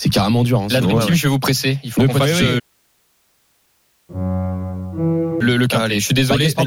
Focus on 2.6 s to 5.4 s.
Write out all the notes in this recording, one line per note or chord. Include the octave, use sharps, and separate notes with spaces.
F#2
E3